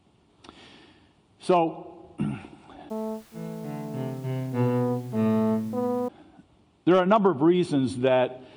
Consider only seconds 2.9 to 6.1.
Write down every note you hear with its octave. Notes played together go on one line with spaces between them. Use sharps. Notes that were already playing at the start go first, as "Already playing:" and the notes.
Already playing: A3
E3 A3
D3
C3
C3
B2 B3
A2 A3
B3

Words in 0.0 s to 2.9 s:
So,